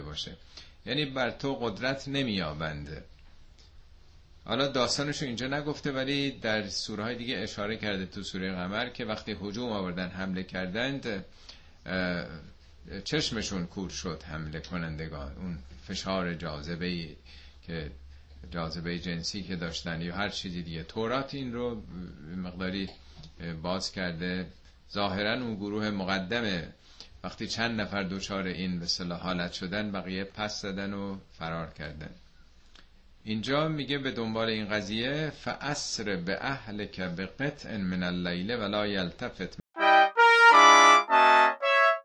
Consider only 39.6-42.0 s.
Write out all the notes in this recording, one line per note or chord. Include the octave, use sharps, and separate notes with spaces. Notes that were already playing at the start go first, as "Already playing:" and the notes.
G3 E4 D#5 G5
A#4
G#3 D4 E4 F4 B5 D6
A#3 C#4 F#4 D#5 E5 A5
C#5 E5